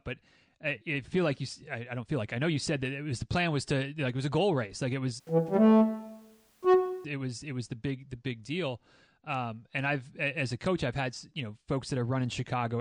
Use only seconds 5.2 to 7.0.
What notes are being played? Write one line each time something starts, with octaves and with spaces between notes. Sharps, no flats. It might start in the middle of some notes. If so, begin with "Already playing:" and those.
E3
G3
A3
F#4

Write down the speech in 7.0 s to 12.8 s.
it was it was the big the big deal. Um, and I've as a coach, I've had you know folks that are running Chicago